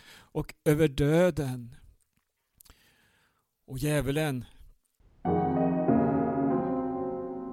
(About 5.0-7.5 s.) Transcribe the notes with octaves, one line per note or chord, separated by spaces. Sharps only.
F2 C3 D#3 G#3 F#5
D#5
D#2 C#3 F#3 A#3
F#3 C4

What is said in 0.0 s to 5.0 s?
och över döden. Och djävulen,